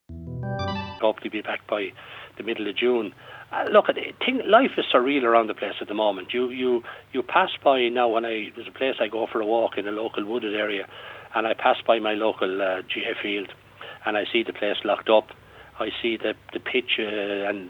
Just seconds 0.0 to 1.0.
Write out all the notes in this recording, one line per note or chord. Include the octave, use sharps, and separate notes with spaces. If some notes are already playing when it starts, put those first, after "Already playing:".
E2
B2
G3
F#2 D6
B5
A5